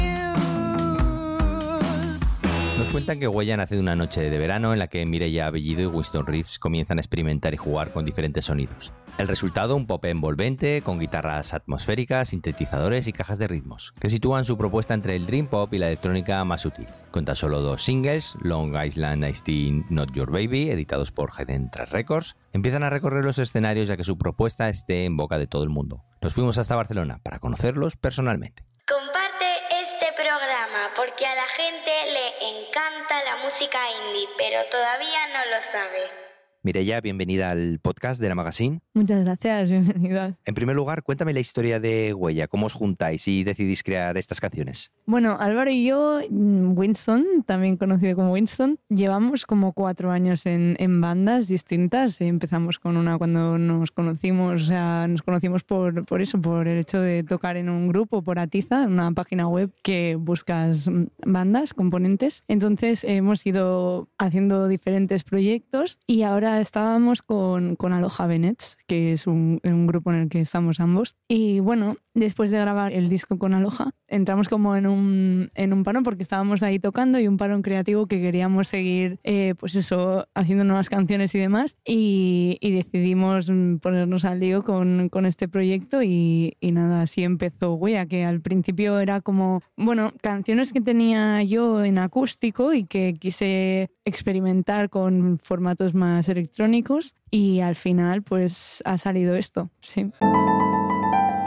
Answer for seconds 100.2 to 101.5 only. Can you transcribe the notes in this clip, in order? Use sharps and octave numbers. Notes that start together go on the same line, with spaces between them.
G2 D#3 A3 C4 A5
B5
A5
B5
A5
B5
A5
G5
G5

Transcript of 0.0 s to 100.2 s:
Nos cuentan que Huella nace de una noche de verano en la que Mireia Abellido y Winston Reeves comienzan a experimentar y jugar con diferentes sonidos. El resultado, un pop envolvente, con guitarras atmosféricas, sintetizadores y cajas de ritmos, que sitúan su propuesta entre el dream pop y la electrónica más útil. Con solo dos singles, Long Island Iced Tea Not Your Baby, editados por Trash Records, empiezan a recorrer los escenarios ya que su propuesta esté en boca de todo el mundo. Nos fuimos hasta Barcelona para conocerlos personalmente. Porque a la gente le encanta la música indie, pero todavía no lo sabe. Mireya, bienvenida al podcast de la Magazine. Muchas gracias, bienvenida. En primer lugar, cuéntame la historia de Huella, cómo os juntáis y decidís crear estas canciones. Bueno, Álvaro y yo, mm, Winston, también conocido como Winston, llevamos como cuatro años en, en bandas distintas. Empezamos con una cuando nos conocimos, o sea, nos conocimos por, por eso, por el hecho de tocar en un grupo, por Atiza, una página web que buscas mm, bandas, componentes. Entonces hemos ido haciendo diferentes proyectos y ahora estábamos con, con Aloha Venets, que es un, grupo en el que estamos ambos. Y bueno, después de grabar el disco con Aloha, entramos como en un, en un parón porque estábamos ahí tocando y un parón creativo que queríamos seguir, eh, pues eso, haciendo nuevas canciones y demás. Y, y decidimos ponernos al lío con, con este proyecto y, y, nada, así empezó Wea, que al principio era como, bueno, canciones que tenía yo en acústico y que quise experimentar con formatos más electrónicos y al final pues ha salido esto, sí.